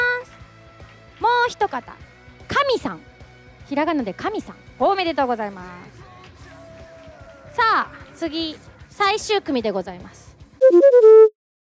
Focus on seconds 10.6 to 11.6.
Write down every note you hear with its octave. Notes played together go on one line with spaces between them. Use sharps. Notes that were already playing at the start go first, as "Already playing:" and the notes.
C5
F4
C#5
B4
A4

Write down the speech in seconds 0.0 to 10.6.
す。もう一方。神さん。ひらがなで神さんおめでとうございます。さあ次最終組でございます。